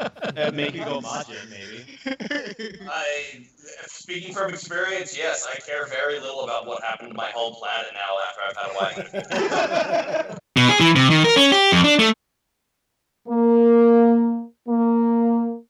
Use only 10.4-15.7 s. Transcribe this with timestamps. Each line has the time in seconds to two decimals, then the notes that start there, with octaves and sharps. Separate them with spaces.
10.57 B2
10.69 G#4
10.81 E3
10.96 C3
11.10 D#3
11.24 A#4
11.36 C#4
11.52 G4
11.72 F2
11.84 D4
11.99 A3
13.28 A#3
14.69 A#3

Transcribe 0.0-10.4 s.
That'd make you go Majin, maybe. I, speaking from experience, yes, I care very little about what happened to my home planet now after I've had a wife.